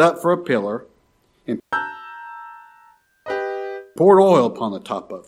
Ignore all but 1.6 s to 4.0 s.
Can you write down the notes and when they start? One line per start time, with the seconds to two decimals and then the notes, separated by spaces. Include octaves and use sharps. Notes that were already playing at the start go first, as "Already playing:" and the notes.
1.73 A5 A#5 E6 F#6 G6
3.26 G4 B4 D#5